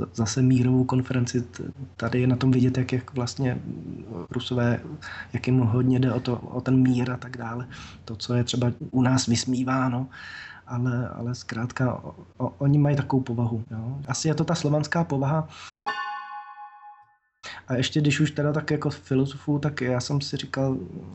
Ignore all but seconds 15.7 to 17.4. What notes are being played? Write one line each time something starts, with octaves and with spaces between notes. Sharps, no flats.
G#5 C6 C#6 F#6 A6 F7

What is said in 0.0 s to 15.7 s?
zase mírovou konferenci. Tady je na tom vidět, jak, jak vlastně Rusové, jak jim hodně jde o, to, o ten mír a tak dále. To, co je třeba u nás vysmíváno, ale, ale zkrátka o, o, oni mají takovou povahu. Jo. Asi je to ta slovanská povaha